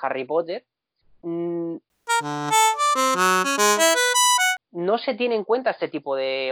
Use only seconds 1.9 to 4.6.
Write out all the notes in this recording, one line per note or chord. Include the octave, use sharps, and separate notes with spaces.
A#4
D3
A4
D5
C4
F#3
C#4
G#3
E4
B4
B5
F#5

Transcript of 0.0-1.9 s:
Harry Potter, mm,